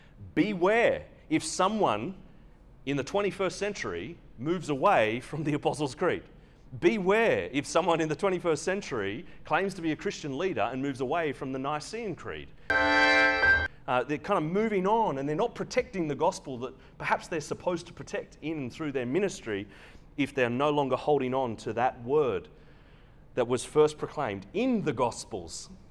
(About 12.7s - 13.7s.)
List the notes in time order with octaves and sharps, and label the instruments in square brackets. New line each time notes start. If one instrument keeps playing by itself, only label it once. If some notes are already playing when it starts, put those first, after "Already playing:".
Already playing: [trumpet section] D4 A4 C5 E5 G5 [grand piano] G6
[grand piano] G6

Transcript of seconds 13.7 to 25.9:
Uh, they're kind of moving on and they're not protecting the gospel that perhaps they're supposed to protect in and through their ministry if they're no longer holding on to that word that was first proclaimed in the gospels,